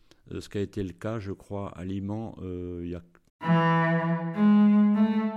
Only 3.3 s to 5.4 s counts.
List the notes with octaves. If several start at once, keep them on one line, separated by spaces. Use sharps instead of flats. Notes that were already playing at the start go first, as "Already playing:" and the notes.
E3
G#3
A3